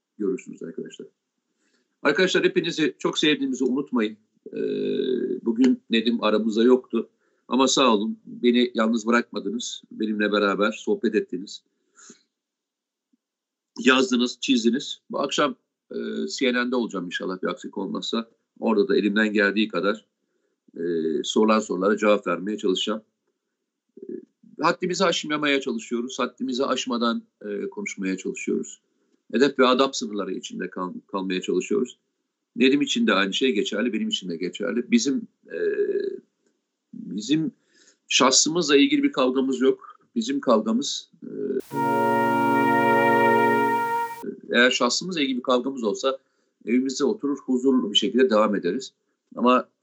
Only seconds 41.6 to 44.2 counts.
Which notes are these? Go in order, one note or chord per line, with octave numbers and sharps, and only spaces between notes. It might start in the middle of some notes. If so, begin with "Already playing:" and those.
A#2 C#3 A#4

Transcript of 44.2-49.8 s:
eğer şahsımızla ilgili bir kavgamız olsa evimizde oturur huzurlu bir şekilde devam ederiz. Ama